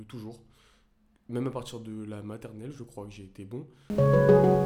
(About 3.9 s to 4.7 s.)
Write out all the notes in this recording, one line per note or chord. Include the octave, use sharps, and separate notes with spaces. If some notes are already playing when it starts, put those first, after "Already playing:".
Already playing: G#3
C#3 C#5
F#3 B4
F#3 G#4
F#3 F#4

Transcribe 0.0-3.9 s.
Toujours. Même à partir de la maternelle, je crois que j'ai été bon.